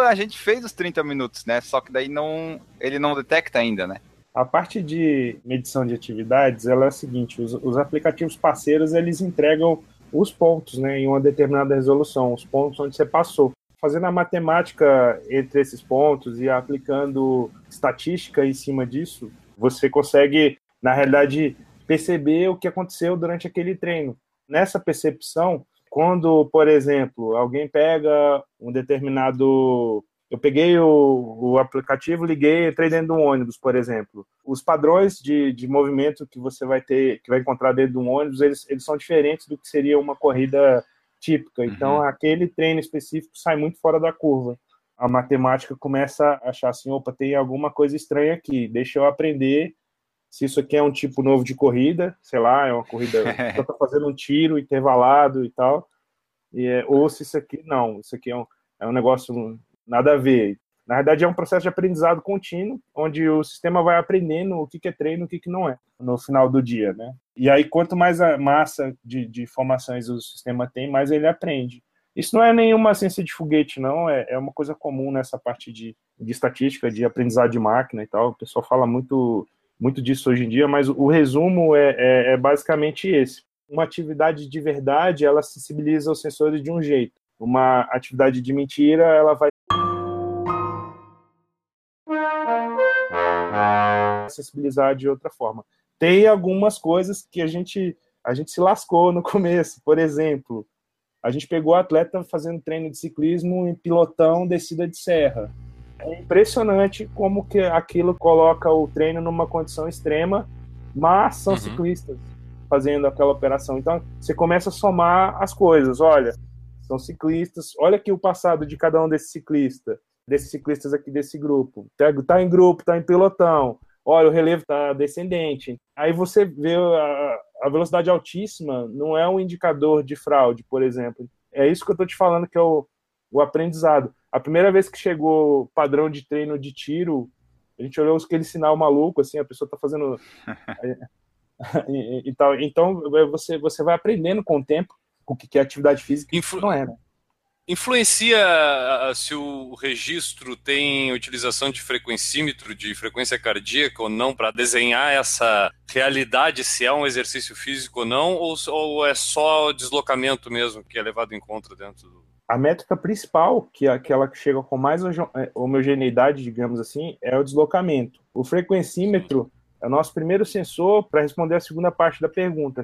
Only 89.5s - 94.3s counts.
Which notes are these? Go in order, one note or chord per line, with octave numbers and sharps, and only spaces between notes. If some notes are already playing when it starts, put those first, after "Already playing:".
G2 F3 F4 D6
G#2 E3 A#5 C6 D#6
D#4
A#3
C5
F2
G#2